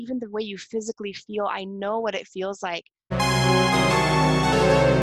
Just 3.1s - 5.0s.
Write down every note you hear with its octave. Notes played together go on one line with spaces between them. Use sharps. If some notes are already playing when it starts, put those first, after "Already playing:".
Already playing: C2 C3 F#3
G#5 C6
C2 C3 D#3 F#3 C6 D#6
A5 C#6
F#5 A5
A4 C#5
C5
A4 C#5
C5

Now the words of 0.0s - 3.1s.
even the way you physically feel i know what it feels like